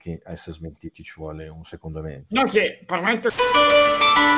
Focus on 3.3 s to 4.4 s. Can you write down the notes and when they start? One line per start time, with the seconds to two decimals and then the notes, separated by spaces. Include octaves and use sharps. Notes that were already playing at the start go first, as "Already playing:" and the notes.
3.38 A3 B4
3.54 D4 D5
3.70 A3 D5
3.85 A3
4.01 A4 D6
4.16 D4 B5